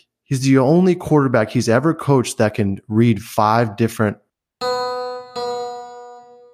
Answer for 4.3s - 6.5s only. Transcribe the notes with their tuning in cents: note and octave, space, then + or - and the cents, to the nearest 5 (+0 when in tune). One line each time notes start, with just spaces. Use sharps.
B3 +15
B3 -30